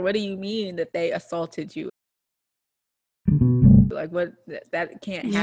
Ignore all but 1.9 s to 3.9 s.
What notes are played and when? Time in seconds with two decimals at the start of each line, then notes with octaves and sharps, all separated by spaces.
3.28 D3 G3
3.41 B2
3.62 G1 C3 G3 A3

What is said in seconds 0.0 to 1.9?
What do you mean that they assaulted you?